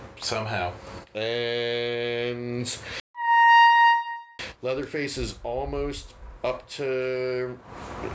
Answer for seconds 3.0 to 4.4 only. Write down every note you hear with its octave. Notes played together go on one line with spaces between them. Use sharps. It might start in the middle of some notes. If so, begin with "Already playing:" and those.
A#5